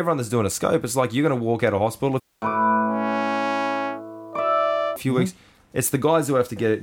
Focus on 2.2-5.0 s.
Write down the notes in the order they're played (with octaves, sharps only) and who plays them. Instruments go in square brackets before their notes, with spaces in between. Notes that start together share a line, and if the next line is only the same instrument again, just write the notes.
[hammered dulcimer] A2 B4 D6
[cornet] C#4
[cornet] D5 [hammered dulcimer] E5 D6